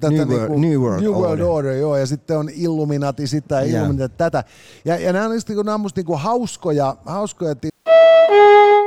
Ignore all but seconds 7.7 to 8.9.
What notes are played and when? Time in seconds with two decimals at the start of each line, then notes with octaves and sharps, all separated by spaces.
7.88 E5
8.31 G#4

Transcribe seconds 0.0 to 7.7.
tätä New World- niinku, New World New World Order. Order. joo, ja sitten on Illuminati sitä ja Joo. Illuminati tätä. Ja, ja nämä on, niinku, nämä on musta niinku hauskoja, hauskoja